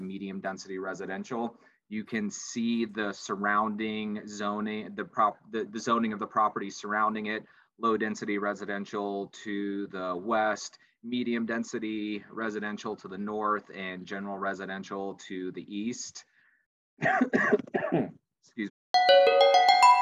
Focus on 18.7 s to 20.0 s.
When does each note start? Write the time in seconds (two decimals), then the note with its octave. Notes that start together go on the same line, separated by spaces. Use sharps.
18.94 F#5
19.09 C#5
19.27 A#4
19.41 G5
19.54 F#5
19.69 G5
19.83 B5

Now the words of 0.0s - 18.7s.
medium density residential. You can see the surrounding zoning, the prop, the, the zoning of the property surrounding it, low density residential to the west, medium density residential to the north, and general residential to the east. Excuse